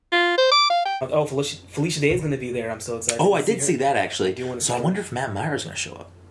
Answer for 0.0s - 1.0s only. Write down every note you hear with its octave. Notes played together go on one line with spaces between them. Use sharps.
F4
C5
D6
F5
G5